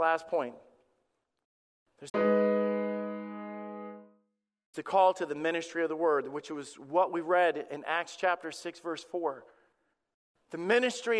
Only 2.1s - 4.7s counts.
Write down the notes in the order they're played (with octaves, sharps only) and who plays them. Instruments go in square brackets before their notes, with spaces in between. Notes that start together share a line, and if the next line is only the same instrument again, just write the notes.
[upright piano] G#3 D#4 B4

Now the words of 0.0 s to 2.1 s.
last point. There's